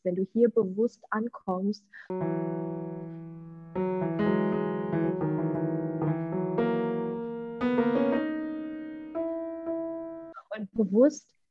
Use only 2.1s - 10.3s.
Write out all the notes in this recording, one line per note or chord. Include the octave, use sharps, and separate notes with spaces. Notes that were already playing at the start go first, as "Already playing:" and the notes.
Already playing: F#3
E3
F#3
E3
G#3
F#3
G#3
E3
F#3
D#3
E3
E3
D#3
E3
F#3
A#3
B3
A#3
C#4
D#4
E4
E4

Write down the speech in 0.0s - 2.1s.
wenn du hier bewusst ankommst